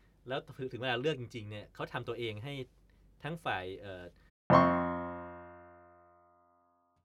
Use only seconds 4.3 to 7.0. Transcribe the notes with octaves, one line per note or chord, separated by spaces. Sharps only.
F2 C4 C6 C#6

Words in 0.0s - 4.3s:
แล้วถึงเวลาเลือกจริงๆเนี่ยเขาทำตัวเองให้ทั้งฝ่ายเอ่อ